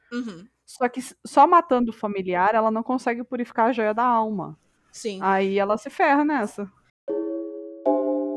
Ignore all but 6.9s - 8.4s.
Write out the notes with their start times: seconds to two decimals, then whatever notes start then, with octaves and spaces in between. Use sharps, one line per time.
7.08 E4 G#4 C#5
7.86 D4 G4 C5 E5 G#5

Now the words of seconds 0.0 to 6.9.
Uhum. Só que só matando o familiar, ela não consegue purificar a joia da alma. Sim. Aí ela se ferra nessa.